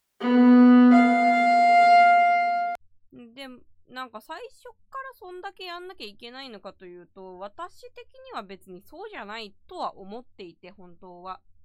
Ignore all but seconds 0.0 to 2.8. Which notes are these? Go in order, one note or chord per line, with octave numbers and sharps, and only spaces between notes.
B3
F5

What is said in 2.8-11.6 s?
で、なんか最初からそんだけやんなきゃいけないのかというと、私的には別にそうじゃないとは思っていて、本当は。